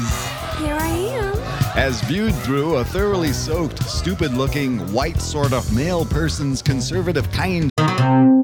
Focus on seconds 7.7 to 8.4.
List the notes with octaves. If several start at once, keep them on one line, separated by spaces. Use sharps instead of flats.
D#3
F#3
C3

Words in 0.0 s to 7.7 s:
Here I am. As viewed through a thoroughly soaked, stupid looking, white sort of male person's conservative kind